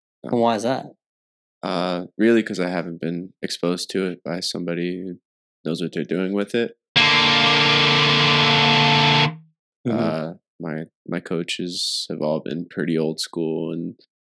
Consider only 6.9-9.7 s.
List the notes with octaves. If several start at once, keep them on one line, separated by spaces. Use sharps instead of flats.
D3 A#3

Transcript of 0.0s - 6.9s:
And why is that? Uh, really, because I haven't been exposed to it by somebody who knows what they're doing with it.